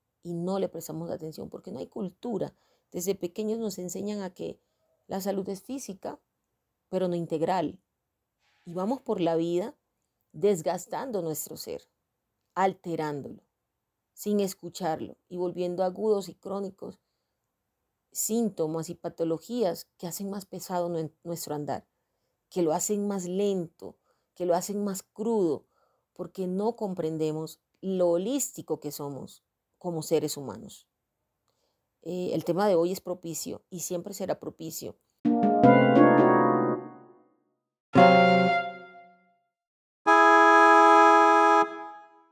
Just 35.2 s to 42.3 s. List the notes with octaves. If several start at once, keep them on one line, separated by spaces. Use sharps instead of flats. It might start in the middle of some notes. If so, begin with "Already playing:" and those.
A#3 D4
G#3
C3 A3 C4 C#4 B4 F5
D4 D#4 F4 C#5
D#4 E4 F#4 C#5
C3 F#3 C4 F5
E4 G#4 G#5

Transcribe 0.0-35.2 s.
y no le prestamos atención porque no hay cultura. Desde pequeños nos enseñan a que la salud es física, pero no integral. Y vamos por la vida desgastando nuestro ser, alterándolo, sin escucharlo y volviendo agudos y crónicos síntomas y patologías que hacen más pesado nuestro andar que lo hacen más lento, que lo hacen más crudo, porque no comprendemos lo holístico que somos como seres humanos. Eh, el tema de hoy es propicio y siempre será propicio,